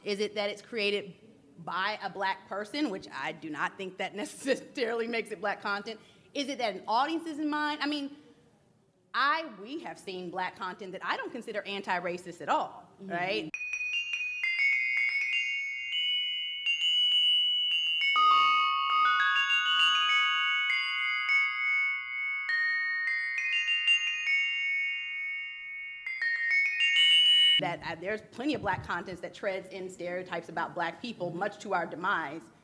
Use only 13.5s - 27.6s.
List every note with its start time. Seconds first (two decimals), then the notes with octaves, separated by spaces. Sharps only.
13.54 D#7
13.73 D#7
13.93 F7
14.13 D#7
14.44 C7
14.59 C#7
14.73 D#7
14.97 C7
15.09 C#7
15.21 D#7
15.33 F7
15.92 F#7
16.66 F7
16.81 F#7
17.12 F#7
17.71 F7
17.87 F7
18.01 C#7
18.16 D#6
18.31 C#6
18.90 D#6
19.05 F#6
19.20 G#6
19.36 F7
19.50 F7
19.66 F#7
19.79 F7
19.95 D#7
20.09 C#7
20.70 C7
21.29 C#7
22.49 A#6
23.07 C7
23.38 D#7
23.53 F7
23.68 F7
23.88 F7
24.07 D#7
24.27 C#7
26.07 C7
26.22 A#6
26.36 A#6
26.51 C#7
26.66 D#7
26.80 F7
26.96 F#7
27.11 F7
27.26 F#7